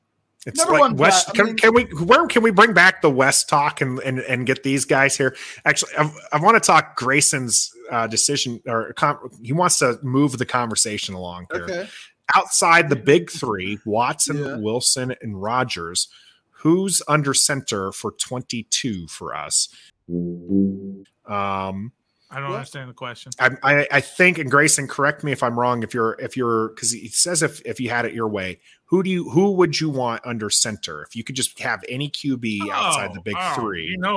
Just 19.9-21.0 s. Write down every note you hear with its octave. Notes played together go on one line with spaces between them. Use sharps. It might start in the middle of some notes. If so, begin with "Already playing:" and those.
F2
G2